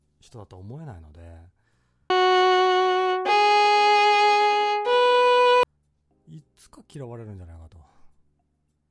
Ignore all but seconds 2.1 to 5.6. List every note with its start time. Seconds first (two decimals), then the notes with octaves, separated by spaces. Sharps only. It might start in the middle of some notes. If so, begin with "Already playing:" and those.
Already playing: F#4
3.27 G#4
4.87 B4